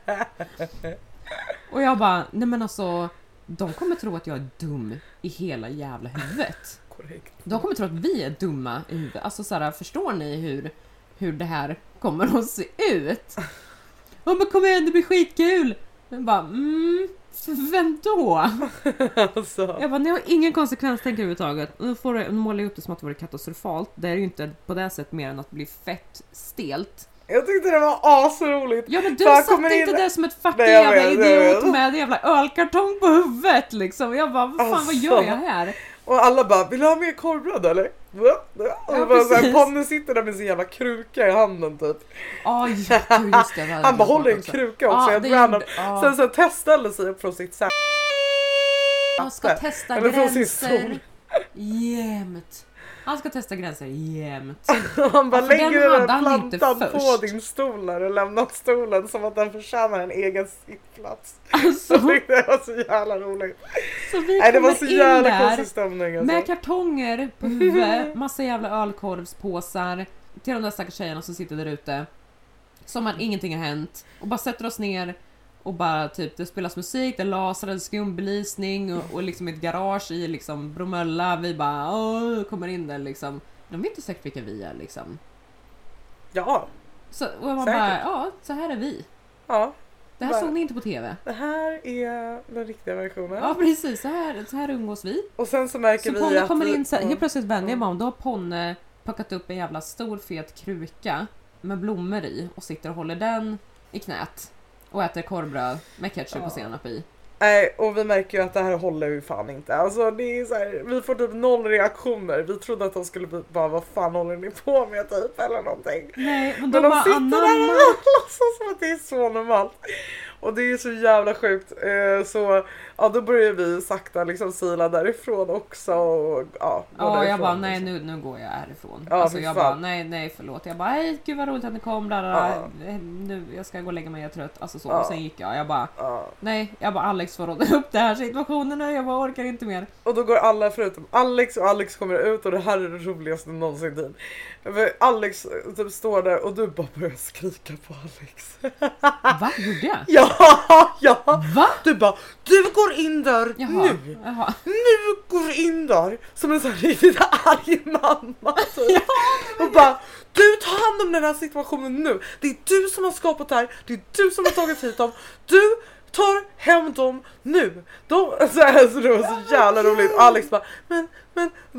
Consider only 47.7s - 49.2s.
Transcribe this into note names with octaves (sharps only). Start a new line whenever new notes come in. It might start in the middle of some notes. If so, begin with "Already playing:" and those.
Already playing: D5
C#5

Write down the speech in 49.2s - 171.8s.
Han ska testa Eller från sin gränser stol. jämt. Han ska testa gränser jämt. Han bara för lägger den den plantan på först." din stol när du lämnat stolen som att den förtjänar en egen sittplats. Alltså, Jag tyckte det var så jävla roligt. så vi Nej det var så jävla konstig stämning alltså. med kartonger på huvudet, massa jävla ölkorvspåsar till de där stackars tjejerna som sitter där ute. Som att ingenting har hänt. Och bara sätter oss ner och bara typ det spelas musik, det lasrar, en skumbelysning och, och liksom ett garage i liksom Bromölla. Vi bara åh, kommer in där liksom. De vet inte säkert vilka vi är liksom. Ja, Så, och man Säkert. bara, ja, så här är vi. ja. Det här Bara- såg ni inte på TV. Det här är den riktiga versionen. Ja precis, så här, så här umgås vi. Och sen så märker Så vi Ponne att kommer in, så här, helt plötsligt vänder jag mig om, då har Ponne packat upp en jävla stor fet kruka med blommor i och sitter och håller den i knät. Och äter korvbröd med ketchup Ja. och senap i. Nej, och vi märker ju att det här håller ju fan inte. Alltså det är så här, vi får typ noll reaktioner. Vi trodde att de skulle bli bara vad fan håller ni på med typ eller någonting. Nej, men de, Men de bara sitter där anamma. och låtsas som att det är så normalt. Och det är så jävla sjukt. Eh, Så ja, då börjar vi sakta liksom sila därifrån också. Och, ja, Ja, jag därifrån, bara nej liksom. nu, nu går jag härifrån. Ja, alltså jag fan. bara nej nej förlåt. Jag bara hej gud vad roligt att ni kom. Bla. Eh, Nu, jag ska gå och lägga mig, jag är trött. Alltså så. Ja. Och sen gick jag. Jag bara Ja. nej. Jag bara Alex får råda upp den här situationen nu. Jag bara orkar inte mer. Och då går alla förutom Alex och Alex kommer ut och det här är det roligaste någonsin. Typ. För Alex eh, typ står där och du bara börjar skrika på Alex. Va? Gjorde jag? Ja, ja! Va? Du bara, du går in där Jaha. nu! Jaha. Nu går du in där! Som en sån riktigt arg mamma typ. Och bara, du tar hand om den här situationen nu! Det är du som har skapat det här, det är du som har tagit hit dem, du tar hem dem nu! De, så, här, så det var så jävla roligt, och Alex bara, men, men, och